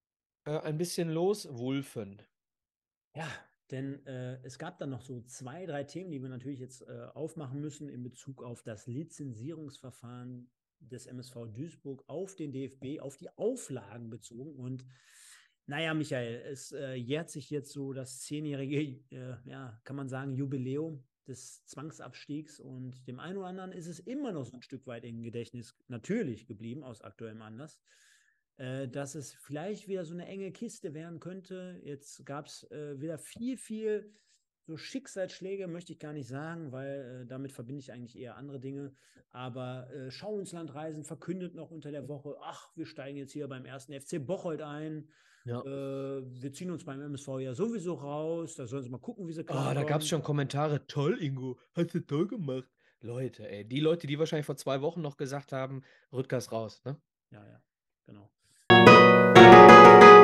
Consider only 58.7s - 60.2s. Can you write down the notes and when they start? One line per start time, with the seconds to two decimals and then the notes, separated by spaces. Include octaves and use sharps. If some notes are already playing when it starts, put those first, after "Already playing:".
Already playing: A#2 F#3 C#5
58.87 B4 D#5
59.35 A#2 F#3 A#4 C#5
59.52 G#4 B4
59.69 G#4 B4
59.84 F#4 A#4
60.01 G#4 B4